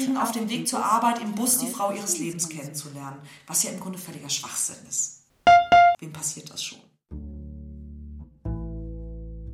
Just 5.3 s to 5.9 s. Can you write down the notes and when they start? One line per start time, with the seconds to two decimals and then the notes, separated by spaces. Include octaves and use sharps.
5.47 F5
5.72 F5